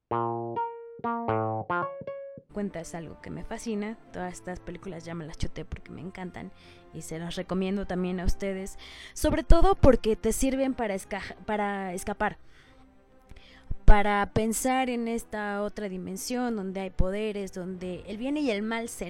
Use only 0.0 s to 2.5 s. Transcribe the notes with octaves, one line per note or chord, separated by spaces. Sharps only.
A#2
A#4
A#3
A2
F3
C#5
C#5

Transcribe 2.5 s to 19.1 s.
cuenta es algo que me fascina, todas estas películas ya me las chuté porque me encantan y se las recomiendo también a ustedes, sobre todo porque te sirven para, para escapar, para pensar en esta otra dimensión donde hay poderes, donde el bien y el mal se